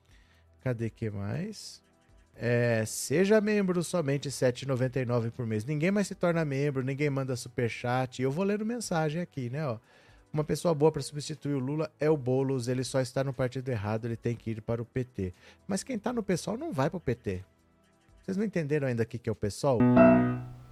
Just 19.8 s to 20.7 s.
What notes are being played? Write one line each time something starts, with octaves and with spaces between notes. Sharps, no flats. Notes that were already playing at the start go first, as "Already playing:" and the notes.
Already playing: B2
B1 E5